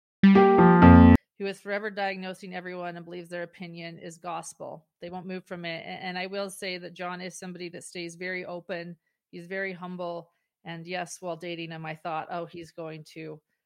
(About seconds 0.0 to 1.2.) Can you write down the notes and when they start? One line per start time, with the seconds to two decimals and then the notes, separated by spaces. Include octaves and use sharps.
0.23 G3
0.35 A#3 G4
0.58 F3
0.82 F2 A#3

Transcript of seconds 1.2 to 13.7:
who is forever diagnosing everyone and believes their opinion is gospel. They won't move from it. And I will say that John is somebody that stays very open. He's very humble. And yes, while dating him, I thought, oh, he's going to